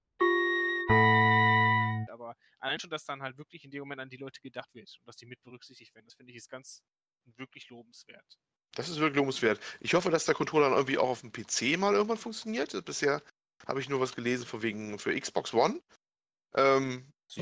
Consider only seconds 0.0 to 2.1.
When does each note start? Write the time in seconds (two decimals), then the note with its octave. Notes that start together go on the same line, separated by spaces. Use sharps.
0.21 F4 G4 C#6 A#6
0.90 A2 A4 F#5 B5 A#6